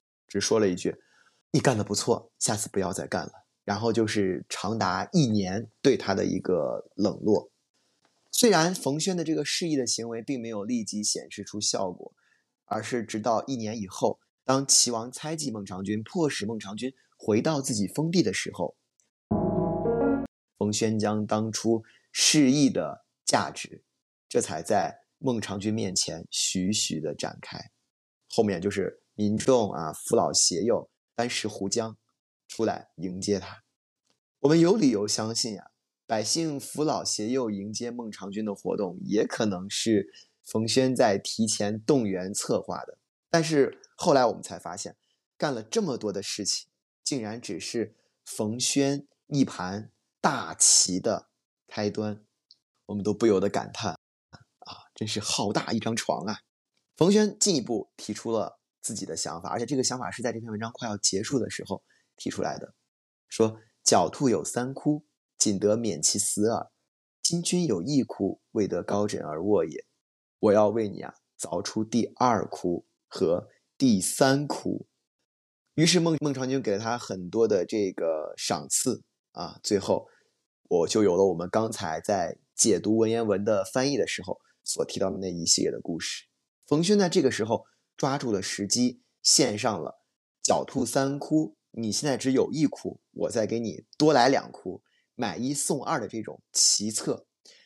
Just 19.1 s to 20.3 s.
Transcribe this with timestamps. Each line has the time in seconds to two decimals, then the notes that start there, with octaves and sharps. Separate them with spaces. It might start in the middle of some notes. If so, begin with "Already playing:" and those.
19.31 G#1 G#2 E3 F#3
19.58 E3
19.85 A#3
20.01 C#4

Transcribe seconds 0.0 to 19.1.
只说了一句：“你干得不错，下次不要再干了。”然后就是长达一年对他的一个冷落。虽然冯轩的这个示意的行为并没有立即显示出效果，而是直到一年以后，当齐王猜忌孟尝君，迫使孟尝君回到自己封地的时候，